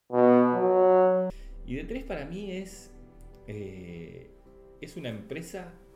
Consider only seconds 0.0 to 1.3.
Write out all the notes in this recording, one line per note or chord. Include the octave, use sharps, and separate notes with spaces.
B2
F#3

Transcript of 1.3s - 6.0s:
Y D3 para mí es eh, es una empresa